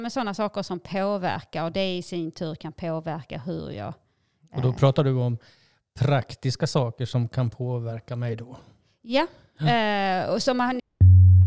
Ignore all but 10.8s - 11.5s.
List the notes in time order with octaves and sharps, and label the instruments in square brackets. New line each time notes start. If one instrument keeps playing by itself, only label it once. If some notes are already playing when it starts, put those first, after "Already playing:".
[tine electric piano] F#2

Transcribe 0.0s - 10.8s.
men sådana saker som påverkar och det i sin tur kan påverka hur jag... Och då pratar du om praktiska saker som kan påverka mig då. Ja, eh, och som man